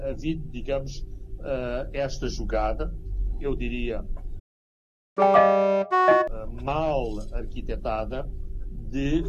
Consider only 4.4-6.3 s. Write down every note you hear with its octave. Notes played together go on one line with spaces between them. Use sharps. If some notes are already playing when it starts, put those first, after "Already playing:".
G3 G#4 G5
D#5 F5 D6
F#4
F4 D#5